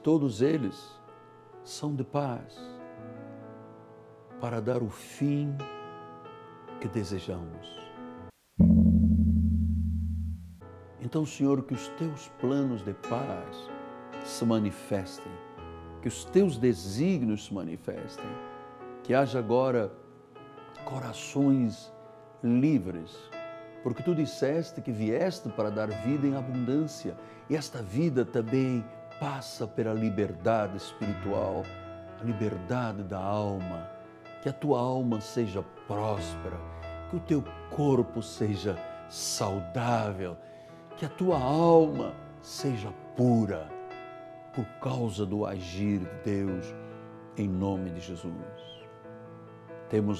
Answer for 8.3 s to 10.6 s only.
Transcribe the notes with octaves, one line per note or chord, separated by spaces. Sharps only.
E2 F3 G#3 A3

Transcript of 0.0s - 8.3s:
todos eles são de paz, para dar o fim que desejamos.